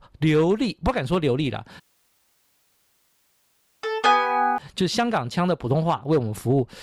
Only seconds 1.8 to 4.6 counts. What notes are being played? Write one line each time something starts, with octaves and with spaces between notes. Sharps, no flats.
A4
B3 G4 G#5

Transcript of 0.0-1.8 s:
流利，不敢说流利了，